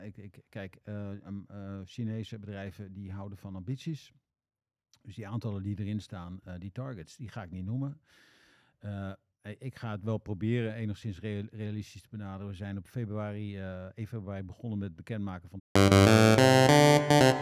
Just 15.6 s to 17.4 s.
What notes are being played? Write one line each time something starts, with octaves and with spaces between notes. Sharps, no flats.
G2
G2
A2
C3
D3
D3
C3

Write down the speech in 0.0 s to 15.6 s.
Ik, ik, kijk, um, uh, Chinese bedrijven die houden van ambities. Dus die aantallen die erin staan, die targets, die ga ik niet noemen. Ik ga het wel proberen enigszins realistisch te benaderen. We zijn op februari, 1 februari begonnen met het bekendmaken van